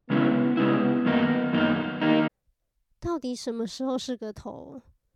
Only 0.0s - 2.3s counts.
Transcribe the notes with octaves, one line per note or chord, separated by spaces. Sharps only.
C#3 G#3 B3 C#4 E4
C#3 G#3 B3 C#4 E4
F#2 D#3 A#3 D#4
F#2 D#3 A#3 D#4
D#3 A#3 D#4